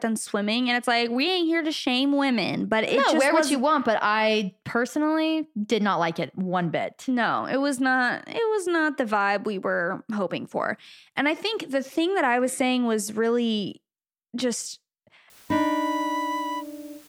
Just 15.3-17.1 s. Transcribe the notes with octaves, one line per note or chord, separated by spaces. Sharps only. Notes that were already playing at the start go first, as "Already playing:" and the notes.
D4 D#4 B5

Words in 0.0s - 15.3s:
done swimming. And it's like, we ain't here to shame women, but it no, just wear what you want, but I personally did not like it one bit. No, it was not it was not the vibe we were hoping for. And I think the thing that I was saying was really just